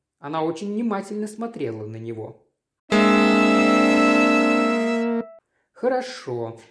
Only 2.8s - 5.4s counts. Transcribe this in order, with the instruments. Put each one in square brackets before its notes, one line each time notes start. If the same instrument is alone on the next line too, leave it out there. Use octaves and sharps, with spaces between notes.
[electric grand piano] G#3 [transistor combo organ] A#3 [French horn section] C4 D4 [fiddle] E5 E6